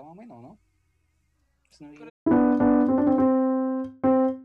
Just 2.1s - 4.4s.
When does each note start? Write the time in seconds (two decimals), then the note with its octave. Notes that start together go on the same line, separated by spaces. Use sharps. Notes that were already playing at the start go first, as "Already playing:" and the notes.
2.26 E4
2.31 B3 D4
2.60 B3 D4
2.88 C4
2.98 D4
3.07 C4
3.18 C4
4.04 C4